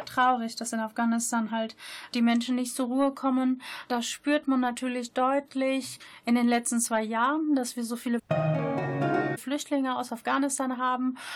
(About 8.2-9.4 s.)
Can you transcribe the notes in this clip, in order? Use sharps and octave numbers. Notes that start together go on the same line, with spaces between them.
D#3 D#5
A#3 C#4
C#3 F#4
G#3 D#4 F4
F#4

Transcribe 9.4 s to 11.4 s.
Flüchtlinge aus Afghanistan haben.